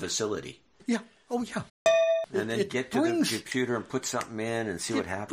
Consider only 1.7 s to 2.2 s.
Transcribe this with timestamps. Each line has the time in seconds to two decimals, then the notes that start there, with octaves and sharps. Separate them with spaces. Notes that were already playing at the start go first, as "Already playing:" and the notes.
1.86 E5